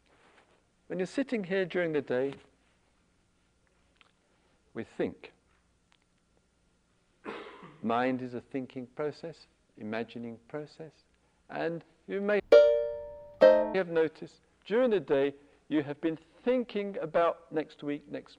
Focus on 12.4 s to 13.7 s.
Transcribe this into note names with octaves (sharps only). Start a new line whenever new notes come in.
A#4 D5
A3 D#4 C5 D#5